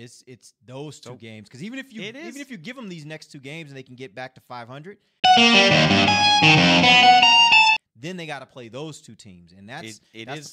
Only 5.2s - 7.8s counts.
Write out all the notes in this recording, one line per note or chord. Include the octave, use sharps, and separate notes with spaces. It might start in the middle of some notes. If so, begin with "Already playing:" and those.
F#5
A#3
G3
D#2
G2
G#5
D#3
F2
B3
F#5
A#5
A5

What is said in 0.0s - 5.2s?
It's it's those two so, games because even if you even if you give them these next two games and they can get back to 500